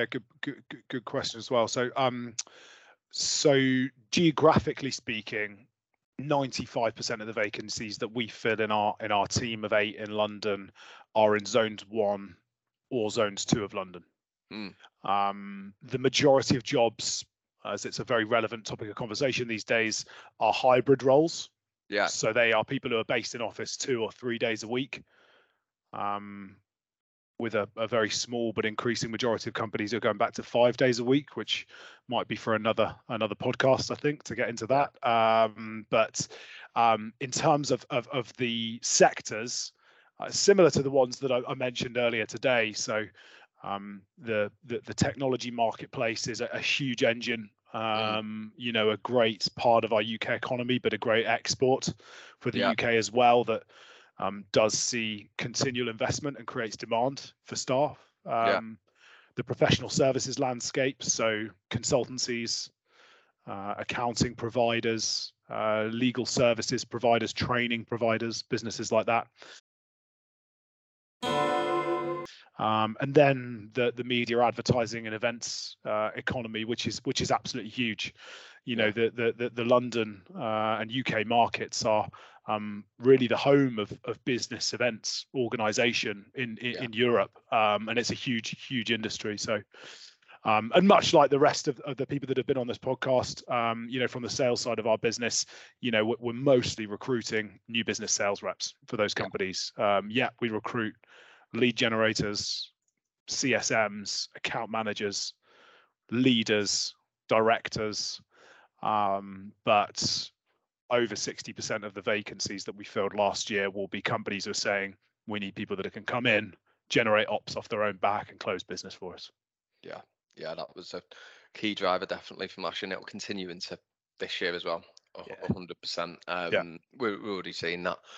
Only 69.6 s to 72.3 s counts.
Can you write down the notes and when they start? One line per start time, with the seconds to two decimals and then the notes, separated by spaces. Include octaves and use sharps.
71.23 D3 B3 F4 C5